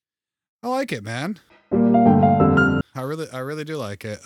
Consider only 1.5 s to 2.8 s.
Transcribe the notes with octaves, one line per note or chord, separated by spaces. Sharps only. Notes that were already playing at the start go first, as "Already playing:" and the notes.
A#2 G3 A#3
F5
G2 D3 A3 G5
F5
F2 D3 G3 E6
F6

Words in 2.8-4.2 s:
I really, I really do like it.